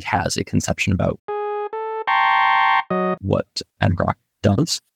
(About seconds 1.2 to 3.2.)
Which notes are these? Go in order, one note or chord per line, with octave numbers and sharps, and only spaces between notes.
G#4
A4
G5 A5 A#5 C6 C#6
F#3 D#5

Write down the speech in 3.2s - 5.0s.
what ngrok does